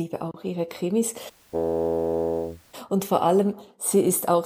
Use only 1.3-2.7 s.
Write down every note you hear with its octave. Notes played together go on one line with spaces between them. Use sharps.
E2